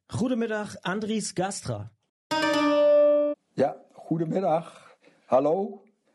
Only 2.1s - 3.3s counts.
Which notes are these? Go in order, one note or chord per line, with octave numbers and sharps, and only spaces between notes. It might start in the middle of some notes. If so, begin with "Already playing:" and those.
D#4
D5
D4